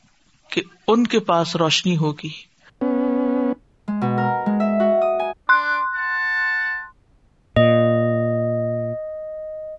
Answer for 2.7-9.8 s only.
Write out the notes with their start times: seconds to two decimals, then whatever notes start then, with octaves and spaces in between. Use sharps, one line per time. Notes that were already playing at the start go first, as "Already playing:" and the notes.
2.81 B3 C#4
3.88 G#3
4.01 B2
4.18 A#4
4.46 G#3
4.60 E5
4.80 F#4
5.02 D#6
5.19 G#5
5.49 D4 C6 D6 F#6
5.94 F#5 A5
7.56 A#2 D#5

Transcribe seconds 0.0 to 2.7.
کہ ان کے پاس روشنی ہوگی۔